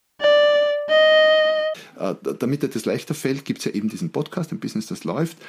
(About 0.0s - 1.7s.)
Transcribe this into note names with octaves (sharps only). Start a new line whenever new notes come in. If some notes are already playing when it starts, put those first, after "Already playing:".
D5
D#5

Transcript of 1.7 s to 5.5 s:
Äh, damit dir das leichter fällt, gibt es ja eben diesen Podcast, ein Business, das läuft.